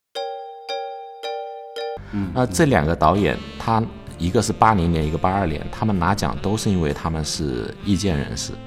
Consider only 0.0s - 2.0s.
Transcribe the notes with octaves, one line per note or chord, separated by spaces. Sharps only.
A#4 C#5 G5
A#4 C#5 G5
A#4 D5 G5
A#4 D5 G5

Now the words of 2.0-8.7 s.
嗯，那这两个导演他。一个是八零年，一个八二年，他们拿奖都是因为他们是意见人士。